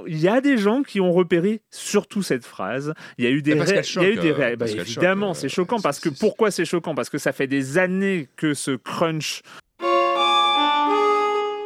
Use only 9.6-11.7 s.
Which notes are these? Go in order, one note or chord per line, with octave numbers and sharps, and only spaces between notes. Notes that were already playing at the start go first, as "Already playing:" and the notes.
F4 C#5
G#5 D6
D4
G#4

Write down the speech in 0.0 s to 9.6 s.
Il y a des gens qui ont repéré surtout cette phrase. Il y a eu des, ré- qu'elle il y a eu choque, des euh, ré- bah, parce qu'elle évidemment, c'est euh, choquant parce que pourquoi c'est choquant? Parce que ça fait des années que ce crunch